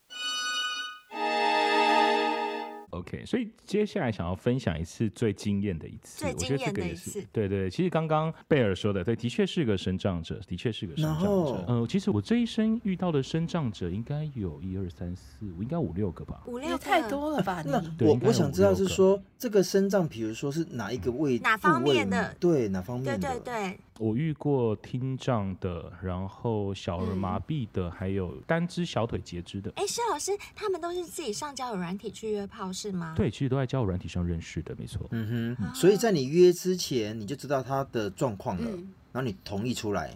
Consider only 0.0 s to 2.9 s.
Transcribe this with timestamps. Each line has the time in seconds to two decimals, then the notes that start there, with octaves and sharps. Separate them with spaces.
0.14 D#6 F#6
1.16 A#3 D#4 G#4 A5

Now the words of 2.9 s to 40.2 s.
OK，所以接下来想要分享一次最惊艳的一次，最惊艳的一次。对，对对，其实刚刚贝尔说的，对，的确是个身障者，的确是个身障者。嗯、呃，其实我这一生遇到的身障者应该有一二三四五，应该五六个吧？五六太多了吧？那我我想知道是说这个身障，比如说是哪一个位哪方面的？对，哪方面的？对对对。我遇过听障的，然后小儿麻痹的，嗯、还有单只小腿截肢的。哎，施老师，他们都是自己上交友软体去约炮是吗？对，其实都在交友软体上认识的，没错。嗯哼，所以在你约之前，你就知道他的状况了。嗯然后你同意出来？